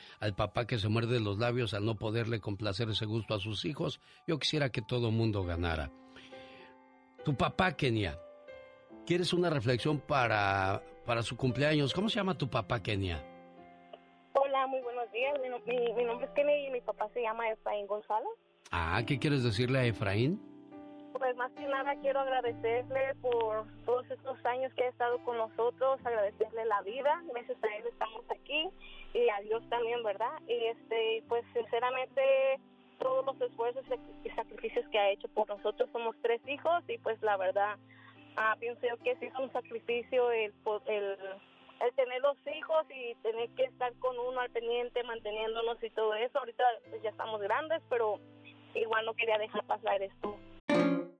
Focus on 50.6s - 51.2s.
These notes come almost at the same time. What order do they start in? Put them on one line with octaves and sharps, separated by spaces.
D4 F3 C#4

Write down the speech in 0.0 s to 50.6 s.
al papá que se muerde los labios al no poderle complacer ese gusto a sus hijos. Yo quisiera que todo mundo ganara. Tu papá, Kenia, ¿quieres una reflexión para, para su cumpleaños? ¿Cómo se llama tu papá, Kenia? Hola, muy buenos días. Mi, mi- mi nombre es Kenny y mi papá se llama Efraín González. Ah, ¿qué quieres decirle a Efraín? Pues más que nada quiero agradecerle por todos estos años que ha estado con nosotros, agradecerle la vida, gracias a él estamos aquí y a Dios también, ¿verdad? Y este, pues sinceramente todos los esfuerzos y sacrificios que ha hecho por nosotros, somos tres hijos y pues la verdad ah, pienso yo que sí es un sacrificio el, el, el tener los hijos y tener que estar con uno al pendiente, manteniéndonos y todo eso. Ahorita pues, ya estamos grandes, pero igual no quería dejar pasar esto.